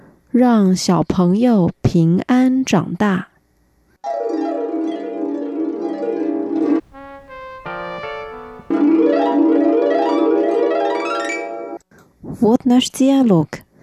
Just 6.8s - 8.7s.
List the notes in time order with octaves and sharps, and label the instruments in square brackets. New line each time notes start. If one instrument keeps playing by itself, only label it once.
[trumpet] C#4
C5
[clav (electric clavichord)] F3 A#4 G5 [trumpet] D5
[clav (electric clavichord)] A4 C#5 F5
[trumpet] B3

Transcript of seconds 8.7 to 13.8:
Вот наш диалог.